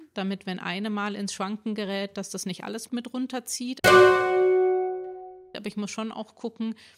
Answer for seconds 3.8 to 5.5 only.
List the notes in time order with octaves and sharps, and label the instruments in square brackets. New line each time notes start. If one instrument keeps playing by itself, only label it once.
[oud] F#4 C5 D5